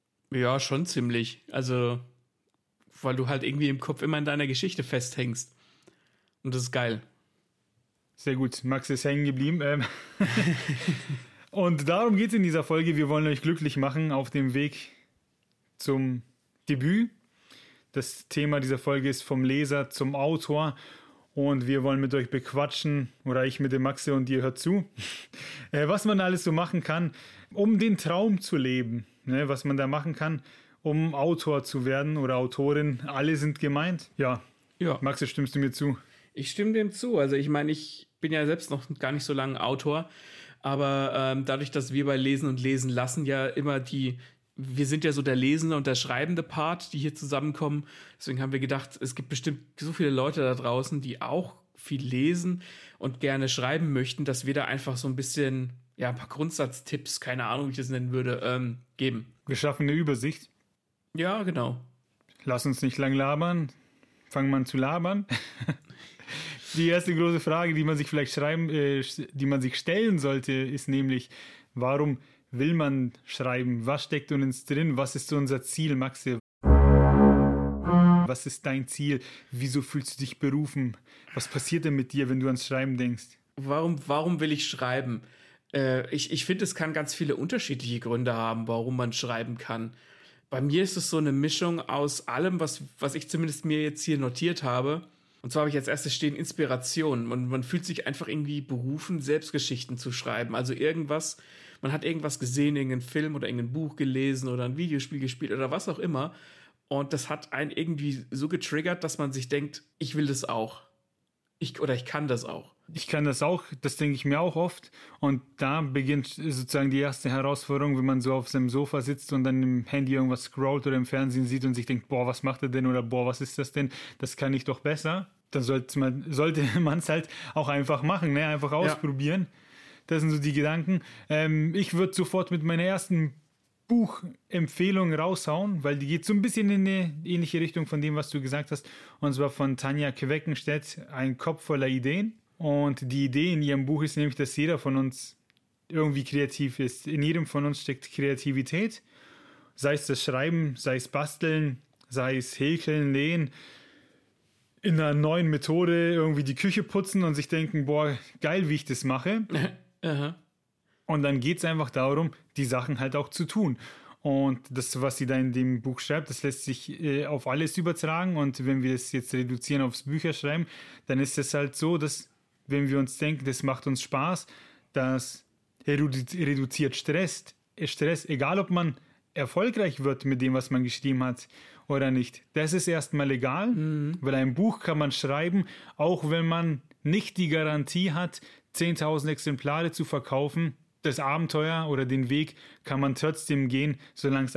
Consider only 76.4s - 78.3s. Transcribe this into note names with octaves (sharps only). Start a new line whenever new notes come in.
C#2
F3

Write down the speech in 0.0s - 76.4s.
Ja, schon ziemlich. Also, weil du halt irgendwie im Kopf immer in deiner Geschichte festhängst. Und das ist geil. Sehr gut, Max ist hängen geblieben. Ähm und darum geht es in dieser Folge. Wir wollen euch glücklich machen auf dem Weg zum Debüt. Das Thema dieser Folge ist vom Leser zum Autor. Und wir wollen mit euch bequatschen, oder ich mit dem Maxe und ihr hört zu, äh, was man alles so machen kann, um den Traum zu leben. Ne, was man da machen kann, um Autor zu werden oder Autorin. Alle sind gemeint. Ja. Ja. Maxe, stimmst du mir zu? Ich stimme dem zu. Also ich meine, ich bin ja selbst noch gar nicht so lange Autor, aber ähm, dadurch, dass wir bei Lesen und Lesen lassen ja immer die, wir sind ja so der lesende und der schreibende Part, die hier zusammenkommen. Deswegen haben wir gedacht, es gibt bestimmt so viele Leute da draußen, die auch viel lesen und gerne schreiben möchten, dass wir da einfach so ein bisschen, ja, ein paar Grundsatztipps, keine Ahnung, wie ich das nennen würde, ähm, geben. Wir schaffen eine Übersicht. Ja, genau. Lass uns nicht lang labern. Fangen wir an zu labern. Die erste große Frage, die man sich vielleicht schreiben, äh, die man sich stellen sollte, ist nämlich, warum will man schreiben? Was steckt uns drin? Was ist unser Ziel, Maxe?